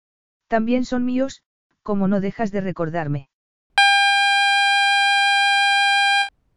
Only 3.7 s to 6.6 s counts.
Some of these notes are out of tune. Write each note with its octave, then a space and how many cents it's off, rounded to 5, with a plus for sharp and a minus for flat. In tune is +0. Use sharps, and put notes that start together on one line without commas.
G5 +35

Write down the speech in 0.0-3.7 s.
También son míos, como no dejas de recordarme.